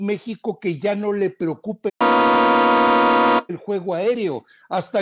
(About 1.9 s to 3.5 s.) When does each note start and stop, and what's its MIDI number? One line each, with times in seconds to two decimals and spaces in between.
2.01 3.39 58
2.01 3.39 59
2.01 3.39 61
2.01 3.39 63
2.01 3.39 65
2.01 3.39 71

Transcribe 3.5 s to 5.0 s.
el juego aéreo. Hasta